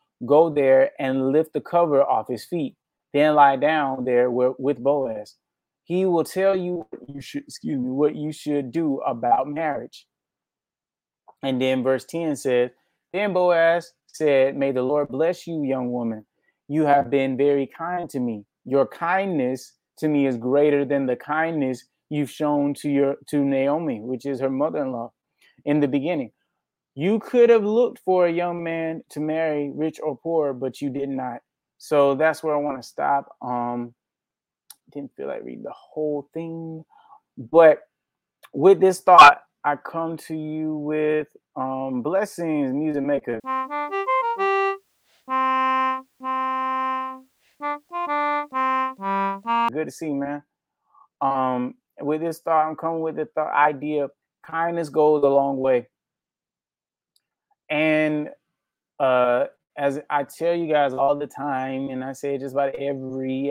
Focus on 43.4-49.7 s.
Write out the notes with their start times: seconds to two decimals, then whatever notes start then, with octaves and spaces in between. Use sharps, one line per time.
43.46 C4
43.69 D4
43.91 G4
44.07 C5
44.22 A#4
44.38 G4
45.30 C4
46.23 C4
47.62 D4
47.93 F4
48.07 D4
48.54 C4
49.01 G3
49.47 A#3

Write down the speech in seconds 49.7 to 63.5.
Good to see you, man. Um, with this thought, I'm coming with the thought idea kindness goes a long way. And uh as I tell you guys all the time, and I say it just about every